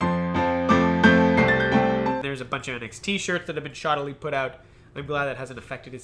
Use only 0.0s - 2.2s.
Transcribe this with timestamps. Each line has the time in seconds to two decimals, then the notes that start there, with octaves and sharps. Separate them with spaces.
0.01 F2 F3 C4 C6
0.34 F2 F3 C4
0.69 F2 F3 A3 C4 D6
1.03 F2 F3 A3 C4 G6
1.37 C2 C3 A3 C4 C7
1.48 A6
1.60 G6
1.71 C2 C3 A3 C4 G5
2.06 C4 A5